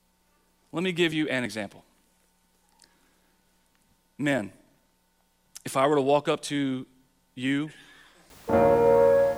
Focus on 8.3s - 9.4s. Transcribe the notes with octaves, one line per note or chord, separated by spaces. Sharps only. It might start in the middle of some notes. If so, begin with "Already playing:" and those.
A#1 D#2 A#4 C#5
C#5